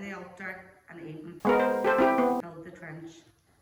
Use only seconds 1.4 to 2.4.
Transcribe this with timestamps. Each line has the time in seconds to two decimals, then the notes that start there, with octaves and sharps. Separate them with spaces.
1.45 G#3 B3 A#4
1.60 C5
1.84 G4 A4 C5
1.99 C4 E4 G4
2.18 B3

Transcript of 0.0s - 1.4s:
the altar and even